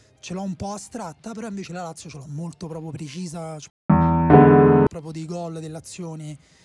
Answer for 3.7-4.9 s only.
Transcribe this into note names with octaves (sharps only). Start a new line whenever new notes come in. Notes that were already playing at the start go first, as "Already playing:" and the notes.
E2
D3 G#3 B3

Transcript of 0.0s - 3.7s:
ce l'ho un po' astratta, però invece la Lazio ce l'ho molto proprio precisa, c'è